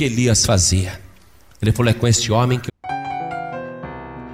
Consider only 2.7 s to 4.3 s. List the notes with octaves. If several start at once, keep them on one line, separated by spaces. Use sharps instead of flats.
F#5
C#3 G5
G5
F#5
E3
F5
B2 C5
C2
B2